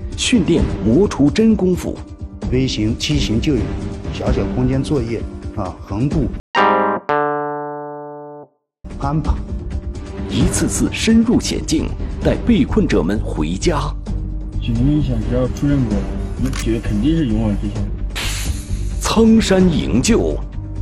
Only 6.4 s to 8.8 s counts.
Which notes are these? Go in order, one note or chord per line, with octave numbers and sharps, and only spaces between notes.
G#2 G3 C4 A#5
D3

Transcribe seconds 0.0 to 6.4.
训练磨出真功夫。微型、梯形救援，小小空间作业，啊，横渡、